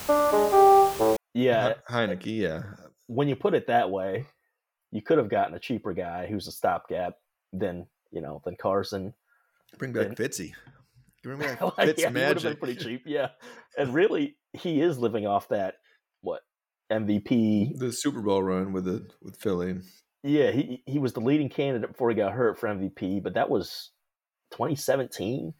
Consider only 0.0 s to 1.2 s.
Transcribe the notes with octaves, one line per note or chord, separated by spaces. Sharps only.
D4
G#3
G4
A2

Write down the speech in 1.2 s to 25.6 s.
yeah, Heinicke, yeah, when you put it that way, you could have gotten a cheaper guy who's a stopgap than you know than Carson. bring back And- Fitzy. Bring back yeah, Fitz he would have been magic. pretty cheap. Yeah, and really, he is living off that what MVP. The Super Bowl run with the with Philly. Yeah, he he was the leading candidate before he got hurt for MVP, but that was 2017.